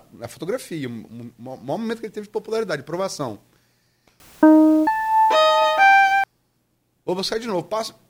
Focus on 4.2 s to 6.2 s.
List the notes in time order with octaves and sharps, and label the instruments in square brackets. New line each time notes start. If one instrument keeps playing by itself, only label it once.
[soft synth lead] D#4
A5
[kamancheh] D#5
G5